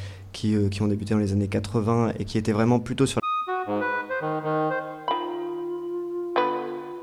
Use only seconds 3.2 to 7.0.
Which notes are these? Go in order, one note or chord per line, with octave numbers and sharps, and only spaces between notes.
D#6
F#4
G#2
B4
C5
D#3
D#3
C5
D#3 F4 B5
D3 B3 B4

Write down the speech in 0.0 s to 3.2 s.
qui, euh, qui ont débuté dans les années 80 et qui étaient vraiment plutôt sur